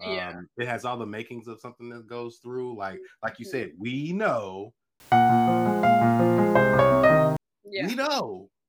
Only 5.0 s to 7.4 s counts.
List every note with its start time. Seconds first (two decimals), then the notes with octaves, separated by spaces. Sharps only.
5.12 A#2 F#5
5.29 A#2
5.47 F3
5.66 G#3
5.83 A#2 F5
6.01 A#2
6.19 F3
6.38 G#3
6.55 C2 C5
6.73 C2
6.79 C#5
6.91 C3
7.03 D#5
7.10 D#3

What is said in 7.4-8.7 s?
yeah. we know